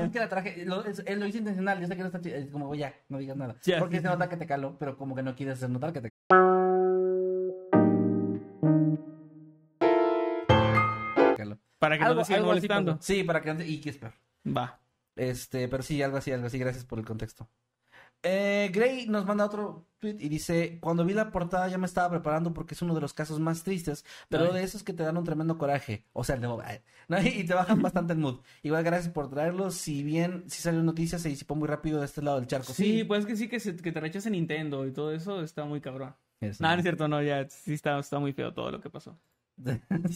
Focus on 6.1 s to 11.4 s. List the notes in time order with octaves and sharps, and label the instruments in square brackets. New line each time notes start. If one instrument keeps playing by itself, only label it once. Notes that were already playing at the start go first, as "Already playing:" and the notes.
[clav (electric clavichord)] F#3
[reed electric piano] A2 F#3 A#3 D4 D#4 G4
D#3 D4 D#4
[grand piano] E4 F4 A4 A#4
D1 A2 C5 A5 C6 G7
D#6 C7
C#4 E4 F4 G4 A4 B4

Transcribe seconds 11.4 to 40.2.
caló. Para que no te sigan molestando. sí, para que y que es. Va. Este, pero sí, algo así, algo así, gracias por el contexto. Eh, Gray nos manda otro tweet y dice, cuando vi la portada ya me estaba preparando porque es uno de los casos más tristes, pero Ay. de esos que te dan un tremendo coraje, o sea, el de y te bajan bastante el mood. Igual gracias por traerlos, si bien si salió noticias se disipó muy rápido de este lado del charco. Sí, pues que sí, que, se- que te rechace Nintendo y todo eso está muy cabrón. No, no es cierto, no, ya sí está, está muy feo todo lo que pasó.